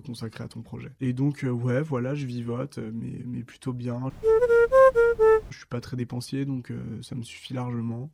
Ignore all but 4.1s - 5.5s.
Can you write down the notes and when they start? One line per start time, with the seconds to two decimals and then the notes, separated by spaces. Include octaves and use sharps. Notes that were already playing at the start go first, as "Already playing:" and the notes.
4.24 A4
4.40 B4
4.48 A#4
4.72 C5
4.95 A#4
5.18 A4